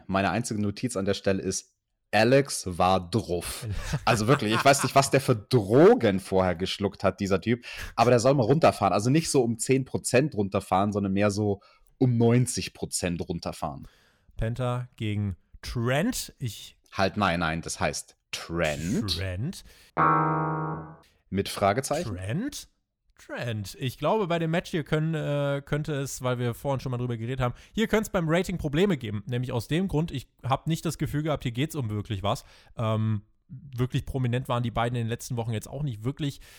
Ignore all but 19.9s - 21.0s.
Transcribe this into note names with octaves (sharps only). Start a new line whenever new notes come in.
E2 D#3 E3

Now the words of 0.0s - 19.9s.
Meine einzige Notiz an der Stelle ist, Alex war druff. Also wirklich, ich weiß nicht, was der für Drogen vorher geschluckt hat, dieser Typ. Aber der soll mal runterfahren. Also nicht so um 10% runterfahren, sondern mehr so um 90% runterfahren. Penta gegen Trent. Ich Halt, nein, nein, das heißt Trend Trent.